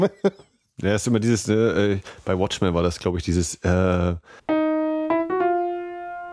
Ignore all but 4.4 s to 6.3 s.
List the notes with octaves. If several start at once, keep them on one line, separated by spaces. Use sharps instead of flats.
D#4
E4
F#4
F4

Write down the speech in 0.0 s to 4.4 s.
ja, ist immer dieses, ne, äh, bei Watchmen war das, glaube ich, dieses, äh,